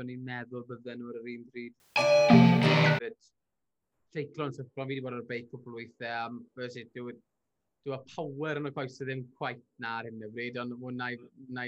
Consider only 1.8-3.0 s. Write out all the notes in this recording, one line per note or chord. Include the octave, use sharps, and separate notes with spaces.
D3 E4 D5 G#5
C3 F3 A#3
B2 D#3 G3 D4
F#6 B6